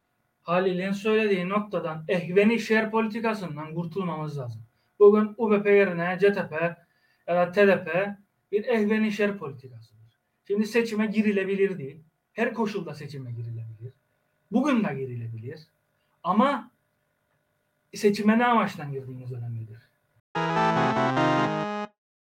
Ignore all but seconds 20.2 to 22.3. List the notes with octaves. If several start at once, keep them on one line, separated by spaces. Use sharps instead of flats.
E3 G#4 A#4
G#4
A3 G4 A4
C3 F#4 G#4
C3 E4 F#4
D#3 D#4 F4
G#3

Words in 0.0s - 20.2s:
Halil'in söylediği noktadan ehveni şer politikasından kurtulmamız lazım. Bugün UBP yerine CTP ya da TDP bir ehveni şer politikasıdır. Şimdi seçime girilebilir değil. Her koşulda seçime girilebilir. Bugün de girilebilir. Ama seçime ne amaçtan girdiğiniz önemlidir.